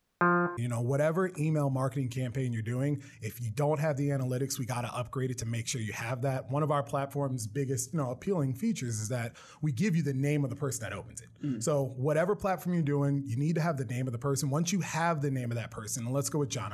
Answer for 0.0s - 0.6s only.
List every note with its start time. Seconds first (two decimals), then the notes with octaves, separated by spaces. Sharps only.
0.21 F3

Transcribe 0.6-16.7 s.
You know, whatever email marketing campaign you're doing, if you don't have the analytics, we got to upgrade it to make sure you have that. One of our platform's biggest, you know, appealing features is that we give you the name of the person that opens it. So whatever platform you're doing, you need to have the name of the person. Once you have the name of that person, and let's go with John.